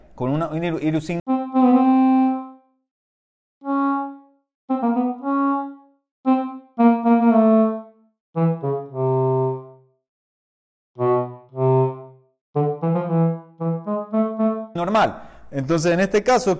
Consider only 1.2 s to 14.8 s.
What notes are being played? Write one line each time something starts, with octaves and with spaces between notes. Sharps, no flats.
C4
C4
B3
C4
C#4
C4
A#3
B3
C#4
C4
A#3
A#3
A#3
A3
E3
C#3
C3
B2
C3
D3
E3
F3
E3
E3
G#3
A3
A3